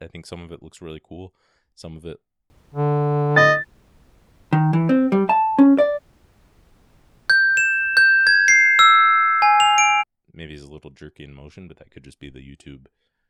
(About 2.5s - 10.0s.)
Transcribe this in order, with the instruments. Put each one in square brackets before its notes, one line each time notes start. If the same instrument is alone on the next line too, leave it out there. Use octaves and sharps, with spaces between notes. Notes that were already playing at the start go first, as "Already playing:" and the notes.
[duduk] D3
[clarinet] D#5 [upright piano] A6
[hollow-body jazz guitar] D#3
E3
C4
G3
A5
C#4
D5
[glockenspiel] G6
E7
G6
G#6
C7
E6
G#5
F7
D7